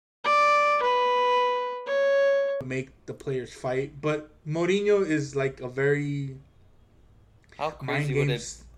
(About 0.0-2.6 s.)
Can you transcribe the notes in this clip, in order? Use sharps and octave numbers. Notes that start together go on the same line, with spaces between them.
D5
B4
C#5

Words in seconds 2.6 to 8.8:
make the players fight. But Mourinho is like a very how mind crazy would it?